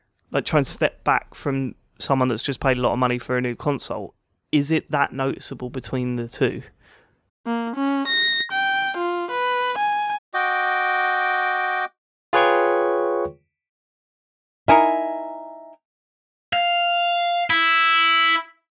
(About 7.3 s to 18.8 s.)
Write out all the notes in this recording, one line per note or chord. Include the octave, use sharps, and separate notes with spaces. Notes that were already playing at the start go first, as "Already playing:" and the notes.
A#3
C#4
A#6
G5
F4
B4
G#5
F#4 D#5 G5 D6
F4 G#4 B4 C#5 G5 C#6
D#4 E4 A#4 E5 G#5
F5
E4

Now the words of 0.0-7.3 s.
like try and step back from someone that's just paid a lot of money for a new console. Is it that noticeable between the two?